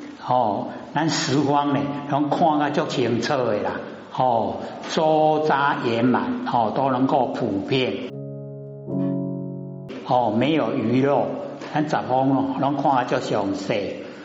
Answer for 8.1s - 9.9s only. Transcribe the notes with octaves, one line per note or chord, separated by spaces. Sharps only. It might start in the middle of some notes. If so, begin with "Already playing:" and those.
Already playing: C#3 G#3
C#3 F#3 C#4 E4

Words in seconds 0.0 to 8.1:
哦，咱十方呢，能看个足清楚的啦。哦，周匝圆满，哦都能够普遍，